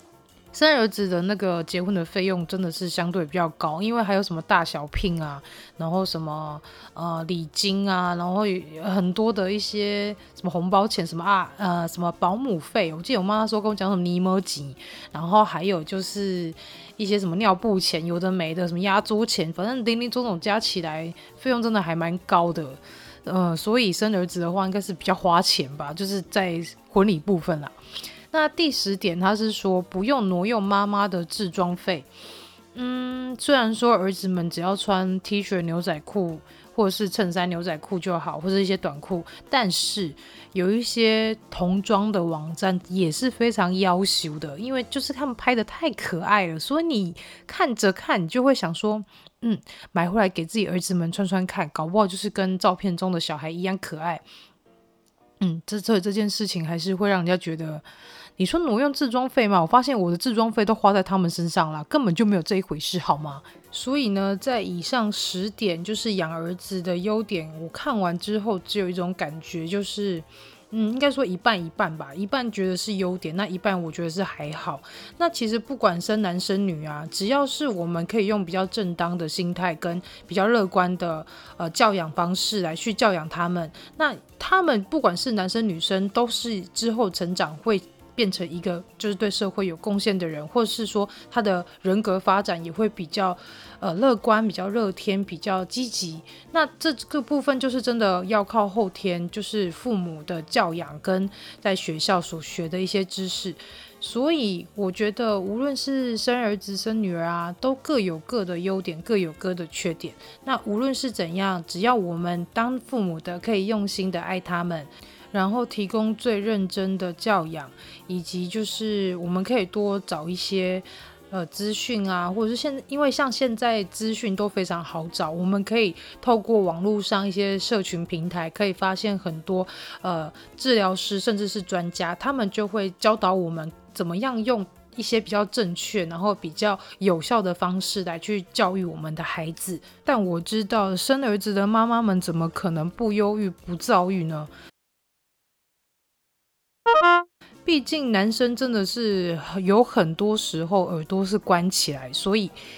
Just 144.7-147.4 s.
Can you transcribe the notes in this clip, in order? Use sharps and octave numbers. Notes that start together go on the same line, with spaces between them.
A#4
D#5
F4